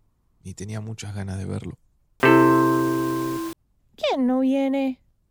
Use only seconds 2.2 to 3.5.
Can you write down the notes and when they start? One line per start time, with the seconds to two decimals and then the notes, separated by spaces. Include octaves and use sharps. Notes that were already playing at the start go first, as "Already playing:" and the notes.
2.23 C3 E4 A4 C6 G6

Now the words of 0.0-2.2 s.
y tenía muchas ganas de verlo.